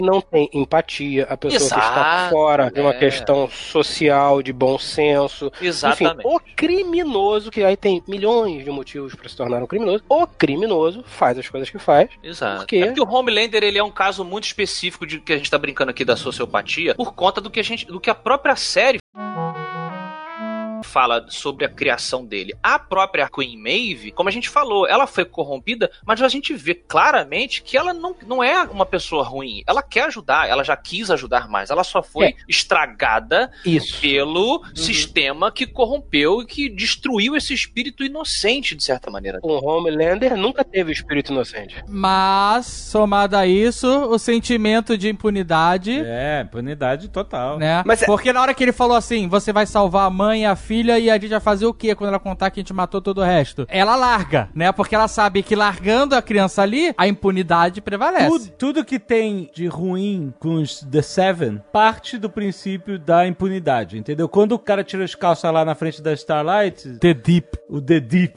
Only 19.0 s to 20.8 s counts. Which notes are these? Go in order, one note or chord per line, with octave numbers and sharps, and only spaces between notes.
G#3 F#4
E3
D#3 F#4
E3
F#3 D#4
E4
A3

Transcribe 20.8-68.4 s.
fala sobre a criação dele. A própria Queen Maeve, como a gente falou, ela foi corrompida, mas a gente vê claramente que ela não, não é uma pessoa ruim. Ela quer ajudar, ela já quis ajudar mais. Ela só foi É. estragada Isso. pelo sistema que corrompeu e que destruiu esse espírito inocente de certa maneira. O Homelander nunca teve espírito inocente. Mas, somado a isso, o sentimento de impunidade, É, impunidade total. né? Mas é- Porque na hora que ele falou assim, você vai salvar a mãe e a filha e a gente vai fazer o quê quando ela contar que a gente matou todo o resto? Ela larga, né? Porque ela sabe que largando a criança ali, a impunidade prevalece. Tudo, tudo que tem de ruim com os The Seven parte do princípio da impunidade, entendeu? Quando o cara tira os calças lá na frente da Starlight, The Deep. o The Deep.